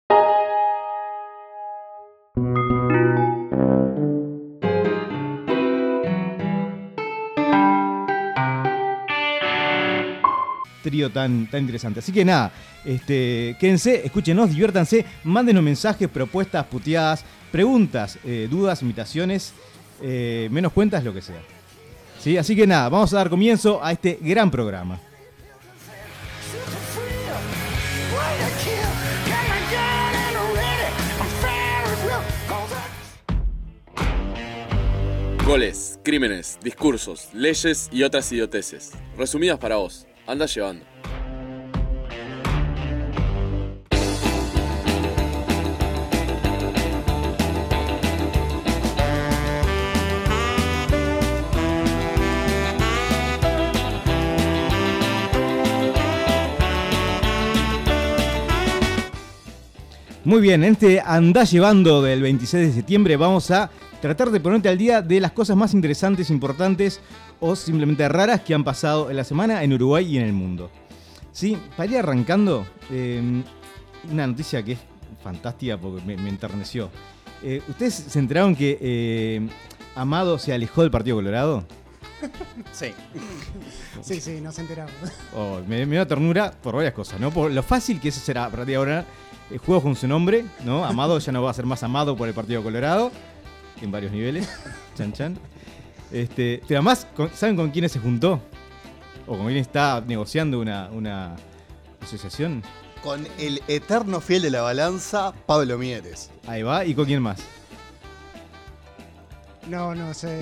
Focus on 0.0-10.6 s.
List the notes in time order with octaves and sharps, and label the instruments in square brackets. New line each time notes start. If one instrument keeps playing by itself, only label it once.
[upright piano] G#4 D#5 G#5 A#5
[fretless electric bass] B2
[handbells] D#6 C7
[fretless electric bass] B2
[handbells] D#4 F4
G#5
[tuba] C2
D3
[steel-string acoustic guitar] G2 F3 G#4 C5 G#5
G#3 D#4 F4 G4
C#3 D4
C4 D#4 E4 F#4 A4 B4
E3 F#3
E3 G3
[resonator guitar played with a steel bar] A4
D4
G3
G4
C3
G4
[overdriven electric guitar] D4
F#3 D4
[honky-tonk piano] C6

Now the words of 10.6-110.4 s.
trío tan, tan interesante. Así que nada, este, quédense, escúchenos, diviértanse, mándenos mensajes, propuestas, puteadas, preguntas, eh, dudas, invitaciones, eh, menos cuentas, lo que sea. ¿Sí? Así que nada, vamos a dar comienzo a este gran programa. Goles, crímenes, discursos, leyes y otras idioteces. Resumidas para vos. Anda llevando. Muy bien, en este Andá Llevando del 26 de septiembre vamos a tratar de ponerte al día de las cosas más interesantes, importantes o simplemente raras que han pasado en la semana en Uruguay y en el mundo. Sí, para ir arrancando, eh, una noticia que es fantástica porque me, me enterneció. Eh, ¿Ustedes se enteraron que eh, Amado se alejó del Partido Colorado? Sí. Sí, sí, nos enteramos. Oh, me, me dio ternura por varias cosas, ¿no? Por lo fácil que eso será a partir de ahora. El juego con su nombre, ¿no? Amado ya no va a ser más amado por el Partido Colorado, en varios niveles. Chan chan. Este, pero además, ¿saben con quiénes se juntó? ¿O con quién está negociando una, una asociación? Con el eterno fiel de la balanza, Pablo Mieres. Ahí va, ¿y con quién más? No, no sé.